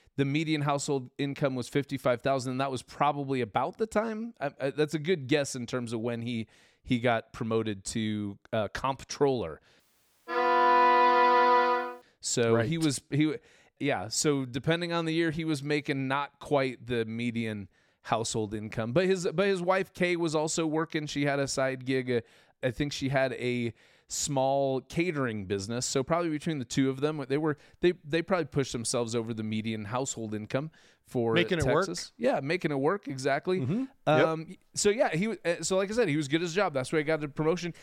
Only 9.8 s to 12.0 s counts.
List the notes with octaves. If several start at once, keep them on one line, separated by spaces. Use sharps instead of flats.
B3 F4 B4